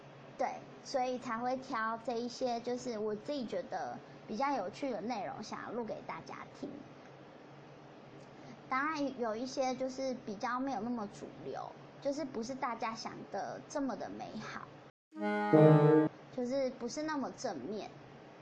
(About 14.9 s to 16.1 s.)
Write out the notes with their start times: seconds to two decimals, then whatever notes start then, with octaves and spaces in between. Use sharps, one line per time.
15.14 G#3 D#4
15.53 D3 D#3